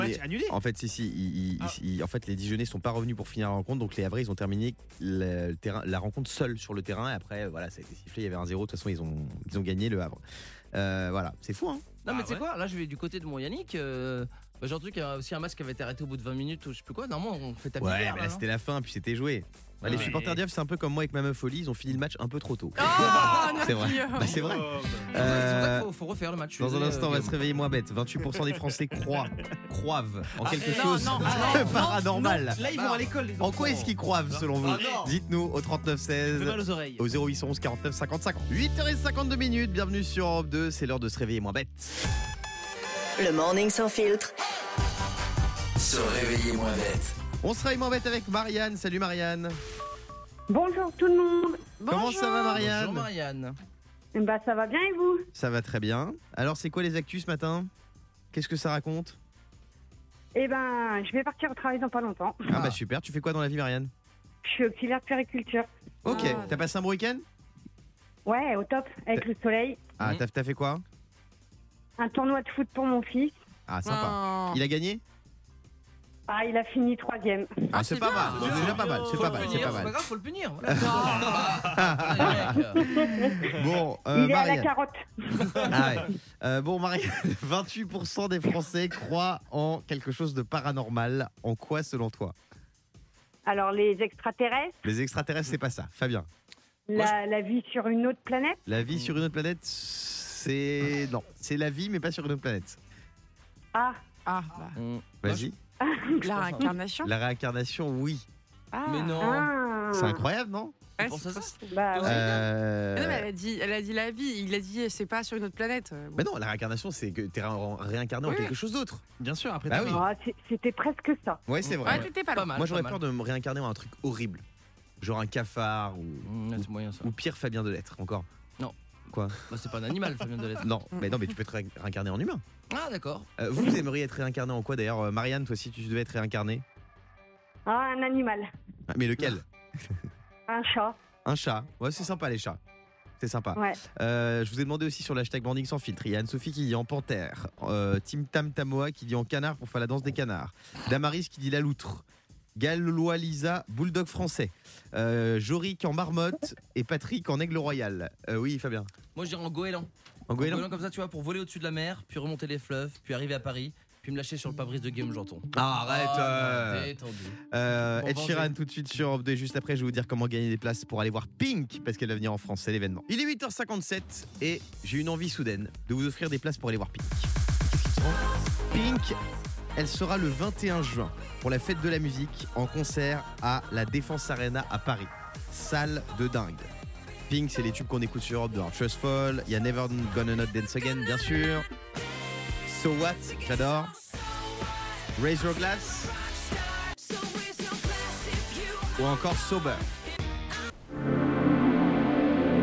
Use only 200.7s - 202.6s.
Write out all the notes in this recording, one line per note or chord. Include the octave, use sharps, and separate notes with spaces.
F2 C#3 F3 A3 C4 D4
B3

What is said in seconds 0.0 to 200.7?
match annulé. En fait, si, si, ils- ils- Ah. ils- en fait, les Dijonnais sont pas revenus pour finir la rencontre, donc les Havrais, ils ont terminé le, le terrain, la rencontre seule sur le terrain. Et après, voilà, ça a été sifflé, il y avait un zéro. De toute façon, ils ont, ils ont gagné le Havre. Euh, voilà, c'est fou, hein Non, mais Ah tu sais ouais quoi, là je vais du côté de mon Yannick. Euh, j'ai entendu qu'il y a aussi un match qui avait été arrêté au bout de 20 minutes ou je sais plus quoi. Normalement, on fait taper Ouais, là, non c'était la fin, puis c'était joué. Bah, les supporters d'Havre, c'est un peu comme moi avec ma meuf Folie, ils ont fini le match un peu trop tôt. Oh, C'est vrai. Bah, c'est vrai. Oh, Euh, qu'il faut, faut refaire le match. Dans un instant, on va se réveiller moins bête. 28% des Français croient, croivent en Ah, quelque non, chose non, de ah, non, paranormal. Là, ils vont à l'école, En quoi est-ce qu'ils croivent selon vous Ah. Dites-nous au Ça fait 3916 mal aux oreilles. au 0811 49 50 50. 8h52 minutes, bienvenue sur Europe 2, c'est l'heure de se réveiller moins bête. Le morning sans filtre. Se réveiller moins bête. On se réveille moins bête avec Marianne. Salut Marianne. Bonjour tout le monde. Comment ça va Marianne Bonjour Marianne. Bah ça va bien et vous? Ça va très bien. Alors c'est quoi les actus ce matin? Qu'est-ce que ça raconte? Eh ben, je vais partir au travail dans pas longtemps. ah. Ah. bah super, tu fais quoi dans la vie Marianne? Je suis auxiliaire de périculture. Ok, Ah. t'as passé un bon week-end? Ouais, au top, avec le soleil. Ah, Mhm. t'as t'as fait quoi? Un tournoi de foot pour mon fils. Ah sympa. Oh. Il a gagné? Ah, il a fini troisième. Ah, c'est c'est pas mal, c'est déjà pas mal, c'est pas mal, c'est pas c'est pas mal. grave, faut le punir. Ah. Bon, euh, il est à la carotte. Ah ouais. Euh, bon, Marianne, 28% des Français croient en quelque chose de paranormal. En quoi, selon toi? Alors, les extraterrestres, Les extraterrestres, c'est pas ça. Fabien, la, la vie sur une autre planète? la vie sur une autre planète, c'est. Non, c'est la vie, mais pas sur une autre planète. Ah, Ah, bah. Vas-y. la réincarnation. La réincarnation, oui. Ah. Mais non. ah. C'est incroyable, non Ouais, Pense à c'est ça. Bah, ouais. Euh, Mais non, mais elle a dit, elle a dit la vie. Il a dit, c'est pas sur une autre planète. Bon. Mais non, la réincarnation, c'est que t'es ré- réincarné en Oui. quelque chose d'autre. Bien sûr, après Bah t'as oui. Ah, C'était presque ça. Ouais, c'est Ouais, vrai. t'étais pas mal. Moi, j'aurais peur de me réincarner en un truc horrible. Genre un cafard ou, ouais, moyen ça. ou pire Fabien de l'être encore. Bah, c'est pas un animal, Fabien Delette. Non, mais non, mais tu peux te ré- réincarner en humain. Ah, d'accord. Euh, vous, vous aimeriez être réincarné en quoi d'ailleurs Euh, Marianne, toi, si tu devais être réincarné Ah, un animal. Ah, Mais lequel Un chat. Un chat. Ouais, c'est sympa les chats. C'est sympa. Ouais. Euh, je vous ai demandé aussi sur l'hashtag Banding sans filtre. Il y a Anne-Sophie qui dit en panthère. Euh, Tim Tam Tamoa qui dit en canard pour faire la danse des canards. Damaris qui dit la loutre. Galois Lisa, bulldog français. Euh, Jorik en marmotte et Patrick en aigle royal. Euh, oui, Fabien. Moi, je dirais en goéland. En En goéland goéland comme ça, tu vois, pour voler au-dessus de la mer, puis remonter les fleuves, puis arriver à Paris, puis me lâcher sur le pare-brise de Guillaume Janton. Ah, arrête Ah, euh. Détendu. Euh, Ed. Sheeran tout de suite sur Europe 2. Juste après, je vais vous dire comment gagner des places pour aller voir Pink parce qu'elle va venir en France. C'est l'événement. Il est 8h57 et j'ai une envie soudaine de vous offrir des places pour aller voir Pink. Qu'est-ce se Pink, elle sera le 21 juin pour la fête de la musique en concert à la Défense Arena à Paris. salle de dingue. Pink, c'est les tubes qu'on écoute sur Europe 2. hein. Trust Fall, il y a Never Gonna Not Dance Again, bien sûr. So What, j'adore. Raise Your Glass. Ou encore Sober.